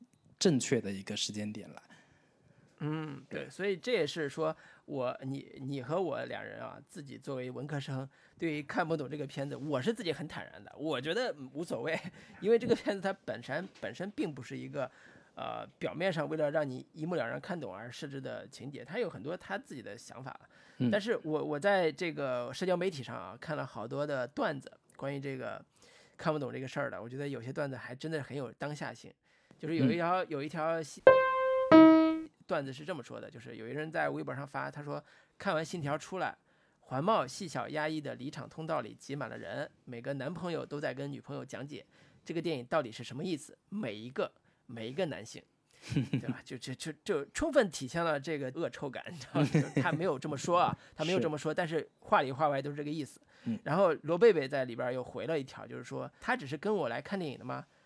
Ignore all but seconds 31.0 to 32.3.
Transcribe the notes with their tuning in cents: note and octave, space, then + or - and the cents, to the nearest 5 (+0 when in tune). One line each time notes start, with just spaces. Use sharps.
C5 -5
D#4 +45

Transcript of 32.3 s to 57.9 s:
段子是这么说的，就是有一人在微博上发，他说看完《信条》出来，环贸细小压抑的离场通道里挤满了人，每个男朋友都在跟女朋友讲解这个电影到底是什么意思，每一个每一个男性，对吧？就就就就充分体现了这个恶臭感，你知道吗？他没有这么说啊，他没有这么说，但是话里话外都是这个意思。然后罗贝贝在里边又回了一条，就是说他只是跟我来看电影的吗？